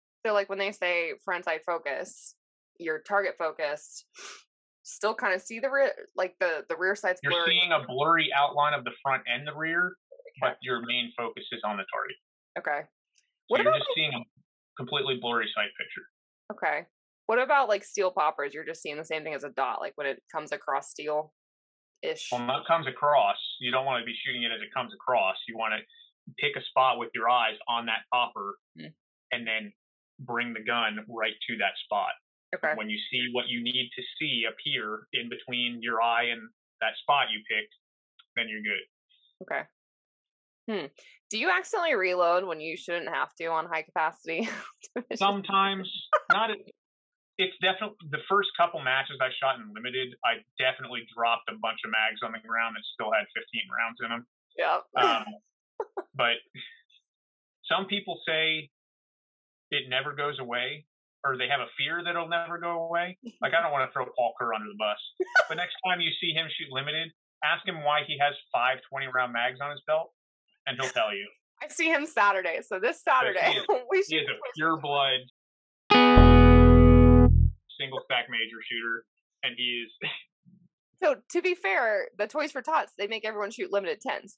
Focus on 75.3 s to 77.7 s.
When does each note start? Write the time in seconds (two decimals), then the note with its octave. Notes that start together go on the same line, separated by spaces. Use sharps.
75.91 B3 G#4
76.17 E1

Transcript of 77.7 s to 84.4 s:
single stack major shooter and he's. So to be fair, the Toys for Tots they make everyone shoot limited ten, so